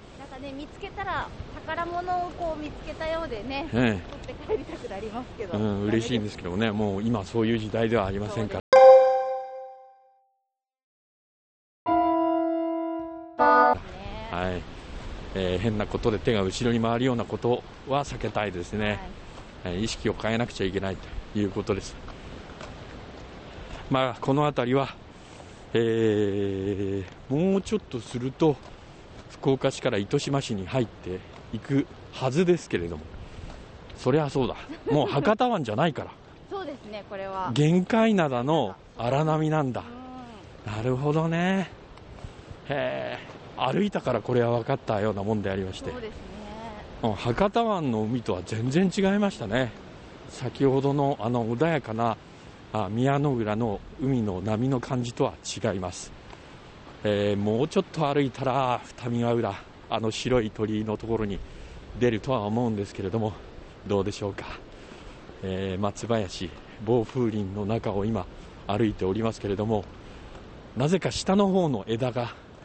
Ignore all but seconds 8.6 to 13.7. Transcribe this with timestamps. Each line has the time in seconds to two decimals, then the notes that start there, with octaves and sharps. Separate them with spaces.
8.73 C5 G5
11.86 E4 F5 B5
13.39 B3 D4 E5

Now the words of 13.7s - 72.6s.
ね。はい。えー変なことで手が後ろに回るようなことは避けたいですね、はい。えー意識を変えなくちゃいけないということです。まあ、この辺りは、えーもうちょっとすると、福岡市から糸島市に入っていくはずですけれども、そりゃそうだ。もう博多湾じゃないから。そうですねこれは限界灘の荒波なんだう。んなるほどね。へえ。歩いたからこれは分かったようなもんでありましてそう。ですねうん博多湾の海とは全然違いましたね、先ほどのあの穏やかなあ宮の浦の海の波の感じとは違います、えーもうちょっと歩いたら二見ヶ浦、あの白い鳥居のところに出るとは思うんですけれども、どうでしょうか、えー松林、暴風林の中を今、歩いておりますけれども、なぜか下の方の枝が